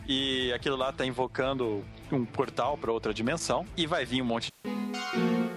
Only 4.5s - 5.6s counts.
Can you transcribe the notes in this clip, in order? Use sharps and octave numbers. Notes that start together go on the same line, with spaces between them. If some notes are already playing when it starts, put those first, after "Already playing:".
G#3 B3 G#4
F#5 C6 C#6 D#6 F6 G6
F3 A3 A#3 F#4